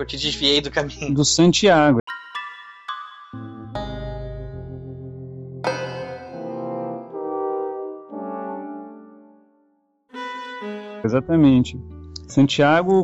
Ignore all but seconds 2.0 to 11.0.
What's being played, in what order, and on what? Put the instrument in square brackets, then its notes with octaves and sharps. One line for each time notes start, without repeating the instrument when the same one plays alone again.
[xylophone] B5 C6 F6 G6 A#6
B5 D6 A6 B6 E7
C6 D6 D#6 F#6 G#6
[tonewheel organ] A2 [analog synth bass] C4
[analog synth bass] G#1 [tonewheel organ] C3 [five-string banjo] G#3
[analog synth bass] F2
[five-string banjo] B3 C5
[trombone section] C3 E3 F3 A#3 C4
D#4 G4 A#4 B4
G3 A3 C#4 D4
[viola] C4 B4
G#3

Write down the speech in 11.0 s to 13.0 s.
exatamente. Santiago,